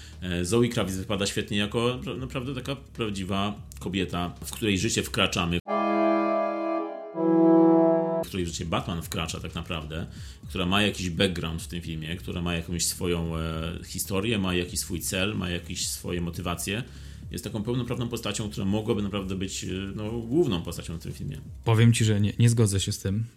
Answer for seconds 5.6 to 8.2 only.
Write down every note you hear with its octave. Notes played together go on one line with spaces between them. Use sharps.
G#3 E4 D5 F5 G5 G#5
E3 F#3 E4